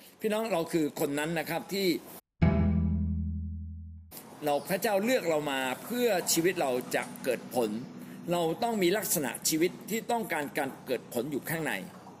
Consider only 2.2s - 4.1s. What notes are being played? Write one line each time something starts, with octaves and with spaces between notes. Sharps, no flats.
E2 E3 G3 G#3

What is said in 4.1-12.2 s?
เราพระเจ้าเลือกเรามาเพื่อชีวิตเราจะเกิดผลเราต้องมีลักษณะชีวิตที่ต้องการการเกิดผลอยู่ข้างใน